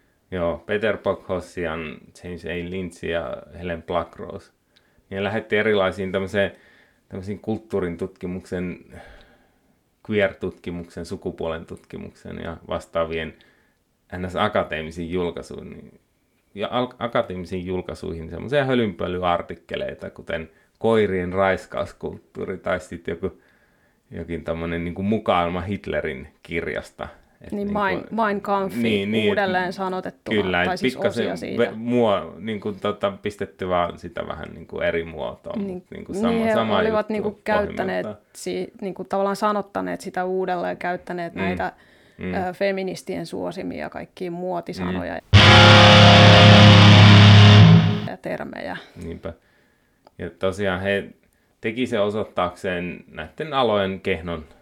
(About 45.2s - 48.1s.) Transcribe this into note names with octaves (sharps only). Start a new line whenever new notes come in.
G#2 F3